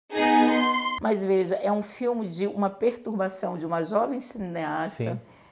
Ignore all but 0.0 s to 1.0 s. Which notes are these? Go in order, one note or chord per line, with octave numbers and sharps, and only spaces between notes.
B3 D#4 G#4
C6